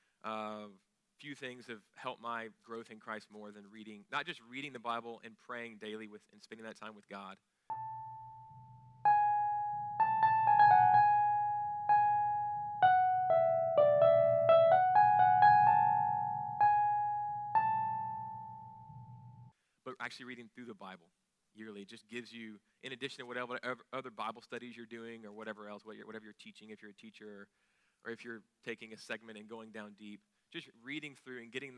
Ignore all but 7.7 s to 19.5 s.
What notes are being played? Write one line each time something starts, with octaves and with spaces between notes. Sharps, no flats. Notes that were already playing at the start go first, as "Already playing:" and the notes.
Already playing: A5
G#5
A5
A5
G#5
G#5
F#5
G#5
G#5
F#5
E5
D5
E5
E5
F#5
G#5
F#5
G#5
A5
G#5
A5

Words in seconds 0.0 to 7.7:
Uh, few things have helped my growth in Christ more than reading, not just reading the Bible and praying daily with and spending that time with God,